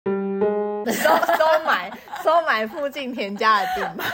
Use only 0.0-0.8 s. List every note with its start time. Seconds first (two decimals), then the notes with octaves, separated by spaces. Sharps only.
0.06 G3
0.41 G#3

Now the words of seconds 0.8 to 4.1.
收收买收买附近田家的地吗？